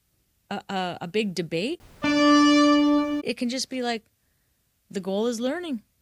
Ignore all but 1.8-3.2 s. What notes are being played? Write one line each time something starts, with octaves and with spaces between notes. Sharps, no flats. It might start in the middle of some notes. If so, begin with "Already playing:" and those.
D4 D5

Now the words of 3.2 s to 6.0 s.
It can just be like, the goal is learning,